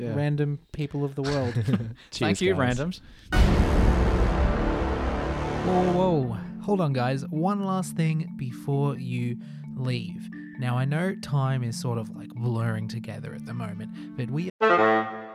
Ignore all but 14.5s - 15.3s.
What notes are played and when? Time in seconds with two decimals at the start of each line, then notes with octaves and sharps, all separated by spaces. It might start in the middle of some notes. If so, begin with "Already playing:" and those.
14.61 A3
14.68 F3
14.76 A2